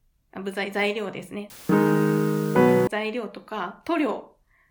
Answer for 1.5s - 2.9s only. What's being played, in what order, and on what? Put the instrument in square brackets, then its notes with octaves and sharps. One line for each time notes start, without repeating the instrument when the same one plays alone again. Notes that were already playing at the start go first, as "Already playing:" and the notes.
[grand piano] D#3 G#3 D#4
B2 F#3 B3 B4